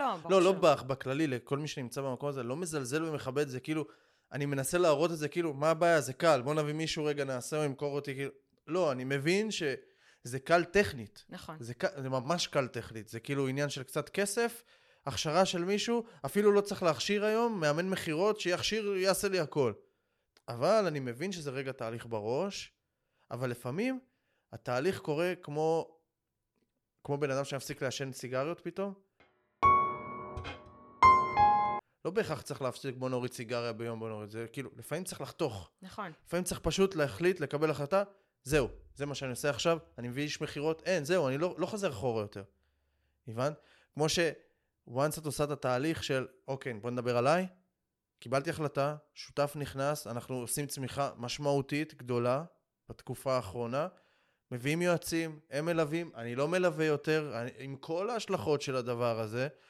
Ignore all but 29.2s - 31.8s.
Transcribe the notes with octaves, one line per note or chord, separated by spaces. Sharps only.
C#6
C6
G#5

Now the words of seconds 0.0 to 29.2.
לא, ברור לא, לא בך, בכללי, לכל מי שנמצא במקום הזה, לא מזלזל ומכבד, זה כאילו, אני מנסה להראות את זה, כאילו, מה הבעיה? זה קל, בוא נביא מישהו רגע, נעשה, או ימכור אותי, כאילו... לא, אני מבין שזה קל טכנית. נכון. זה, זה ממש קל טכנית, זה כאילו עניין של קצת כסף. הכשרה של מישהו, אפילו לא צריך להכשיר היום, מאמן מכירות, שיכשיר, יעשה לי הכל. אבל אני מבין שזה רגע תהליך בראש, אבל לפעמים התהליך קורה כמו, כמו בן אדם שמפסיק לעשן סיגריות פתאום.